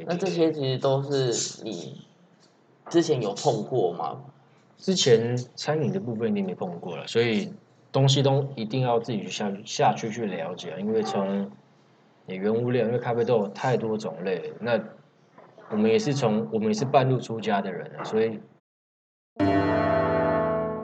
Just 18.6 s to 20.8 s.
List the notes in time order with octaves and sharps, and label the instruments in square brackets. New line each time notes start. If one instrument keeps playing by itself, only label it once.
[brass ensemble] E2 B2 A3 [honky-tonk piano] G2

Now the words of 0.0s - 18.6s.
那这些其实都是你之前有碰过吗？之前餐饮的部分一定没碰过了，所以东西都一定要自己去下下去去了解，因为从你原物料，因为咖啡豆有太多种类，那我们也是从我们也是半路出家的人啊，所以。